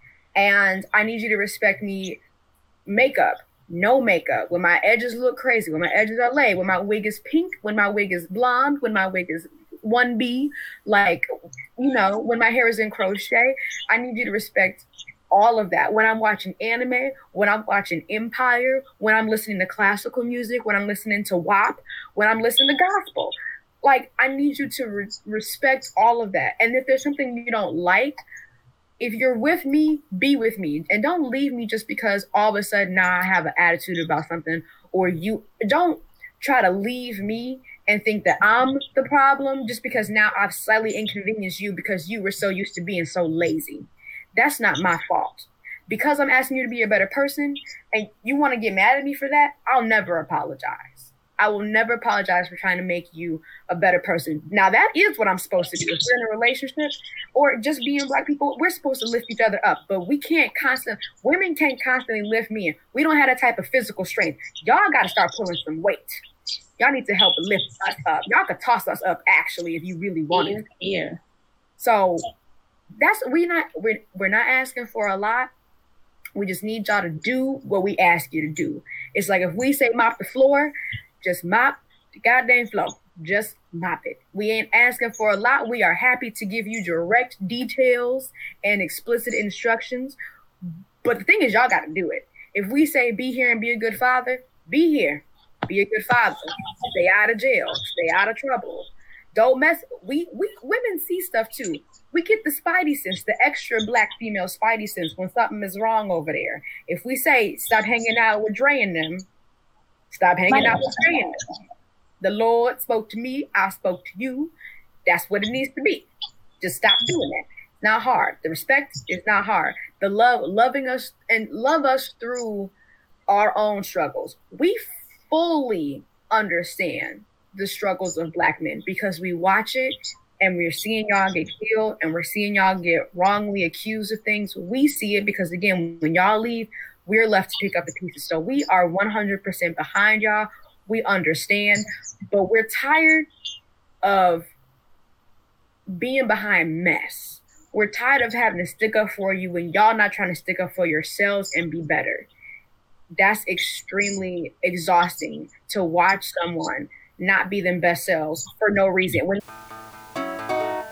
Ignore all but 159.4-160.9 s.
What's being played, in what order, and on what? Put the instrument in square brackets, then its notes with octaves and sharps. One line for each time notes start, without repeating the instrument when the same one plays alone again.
[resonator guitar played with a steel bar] A2
A2
A2
F#3 C#4 E4
A2
D#4 F#4
A3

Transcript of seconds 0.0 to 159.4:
and I need you to respect me makeup, no makeup, when my edges look crazy, when my edges are laid, when my wig is pink, when my wig is blonde, when my wig is 1B, like, you know, when my hair is in crochet, I need you to respect all of that. When I'm watching anime, when I'm watching Empire, when I'm listening to classical music, when I'm listening to WAP, when I'm listening to gospel. Like, I need you to re- respect all of that. And if there's something you don't like, if you're with me, be with me. And don't leave me just because all of a sudden now I have an attitude about something or you don't try to leave me and think that I'm the problem just because now I've slightly inconvenienced you because you were so used to being so lazy. That's not my fault. Because I'm asking you to be a better person and you want to get mad at me for that, I'll never apologize. I will never apologize for trying to make you a better person. Now that is what I'm supposed to do. If we're in a relationship or just being black people, we're supposed to lift each other up. But we can't constantly women can't constantly lift men. We don't have that type of physical strength. Y'all gotta start pulling some weight. Y'all need to help lift us up. Y'all could toss us up actually if you really want it. Yeah. So that's we not we're we're not asking for a lot. We just need y'all to do what we ask you to do. It's like if we say mop the floor, just mop the goddamn floor. Just mop it. We ain't asking for a lot. We are happy to give you direct details and explicit instructions. But the thing is, y'all got to do it. If we say be here and be a good father, be here. Be a good father. Stay out of jail. Stay out of trouble. Don't mess. We we women see stuff too. We get the spidey sense, the extra black female spidey sense when something is wrong over there. If we say stop hanging out with Dre and them, stop hanging out with Dre and them. The Lord spoke to me. I spoke to you. That's what it needs to be. Just stop doing that. It's not hard. The respect is not hard. The love, loving us and love us through our own struggles. We fully understand the struggles of black men because we watch it and we're seeing y'all get killed and we're seeing y'all get wrongly accused of things. We see it because again, when y'all leave, we're left to pick up the pieces. So we are 100% behind y'all. We understand, but we're tired of being behind mess. We're tired of having to stick up for you when y'all not trying to stick up for yourselves and be better. That's extremely exhausting to watch someone not be them best selves for no reason when